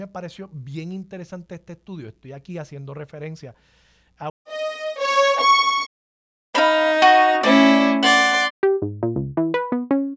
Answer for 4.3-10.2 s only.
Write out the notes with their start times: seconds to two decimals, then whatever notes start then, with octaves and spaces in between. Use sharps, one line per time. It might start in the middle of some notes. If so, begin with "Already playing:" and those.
4.49 D#5
4.99 C#5
5.40 C#6
6.55 D#4 F5 B5
7.02 F#4 D#5 C#6
7.43 A3 C#4 E4 D5
8.03 D5 F#5 C6
8.63 G4
8.82 G#2
9.03 A#2
9.16 C#2
9.37 E3
9.54 B4
9.72 B3
9.91 C#4